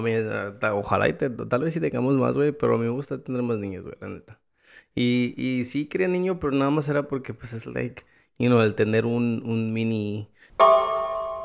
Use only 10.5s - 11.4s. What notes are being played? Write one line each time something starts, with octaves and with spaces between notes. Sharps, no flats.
G4 A4 E5 G5 C6 D6